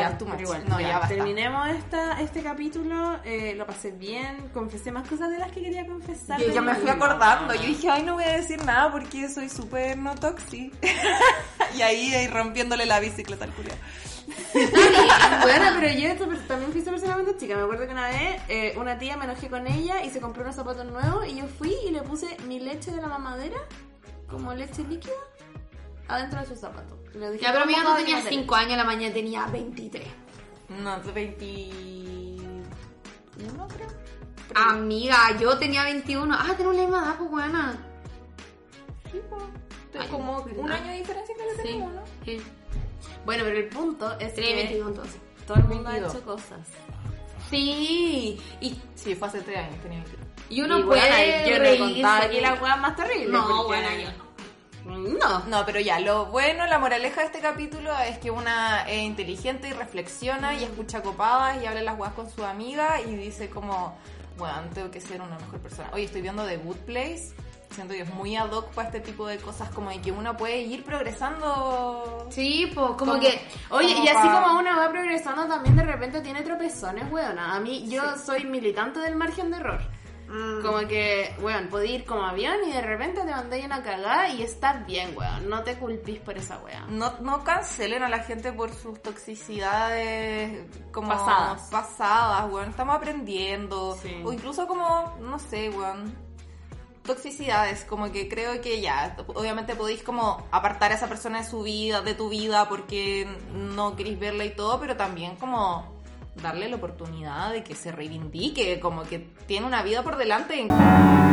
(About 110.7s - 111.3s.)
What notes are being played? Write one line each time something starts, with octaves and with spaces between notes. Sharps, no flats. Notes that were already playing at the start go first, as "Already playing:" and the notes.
Already playing: G1 D3 A3 F#5
F#2
G2
D3